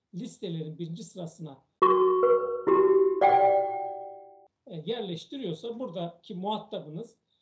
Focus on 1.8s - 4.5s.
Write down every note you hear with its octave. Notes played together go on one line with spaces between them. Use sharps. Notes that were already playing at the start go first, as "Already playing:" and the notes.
F#4 C#6
B4
E4 F#4 G4
D5 F#5 G5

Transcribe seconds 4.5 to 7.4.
e, yerleştiriyorsa buradaki muhatabınız